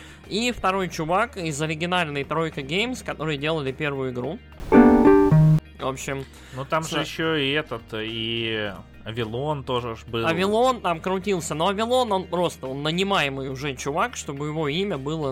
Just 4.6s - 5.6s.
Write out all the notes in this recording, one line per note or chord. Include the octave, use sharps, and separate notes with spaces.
A#3 B3 D4 G4 A4
D4 G4
D#3